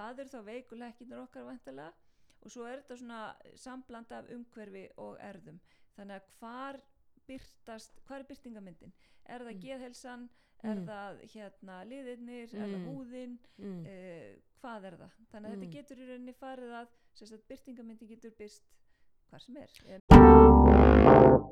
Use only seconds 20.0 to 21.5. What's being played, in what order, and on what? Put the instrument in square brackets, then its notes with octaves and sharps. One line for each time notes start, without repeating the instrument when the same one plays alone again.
[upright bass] C#2 B3 [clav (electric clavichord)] D3 G3 A#4 [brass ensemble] A#3 F#4 A4
[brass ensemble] G#1
[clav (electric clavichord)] D2 C3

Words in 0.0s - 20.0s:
það eru þá veik og lekkinur okkar vantilega og svo er þetta svona sambland af umhverfi og erðum þannig að hvar byrtast, hvar er byrtingamyndin er það Mm. geðhelsan, er Mm. það hérna liðirnir, er það Mm. húðin Mm. uh, hvað er það þannig að Mm. þetta getur í rauninni farið að sagt, byrtingamyndin getur byrst hvar sem er